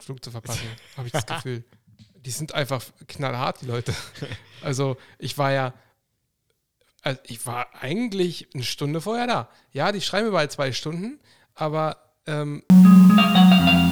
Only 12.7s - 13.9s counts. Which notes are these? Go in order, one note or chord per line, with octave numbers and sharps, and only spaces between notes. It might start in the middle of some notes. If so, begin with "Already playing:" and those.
Already playing: F#3
G#3
G#3
F5
F#3 F#5
F5
F2
F5